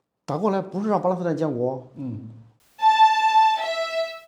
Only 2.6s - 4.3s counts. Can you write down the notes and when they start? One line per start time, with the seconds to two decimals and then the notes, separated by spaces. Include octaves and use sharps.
2.80 A5
3.59 E5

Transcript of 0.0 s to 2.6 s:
打过来不是让巴勒斯坦建国，嗯，